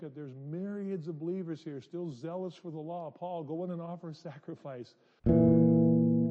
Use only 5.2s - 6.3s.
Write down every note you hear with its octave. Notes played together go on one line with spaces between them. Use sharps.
A#2 E3